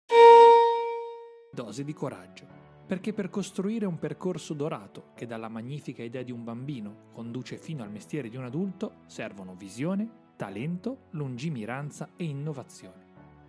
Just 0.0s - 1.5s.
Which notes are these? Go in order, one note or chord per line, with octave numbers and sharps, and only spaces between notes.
A#4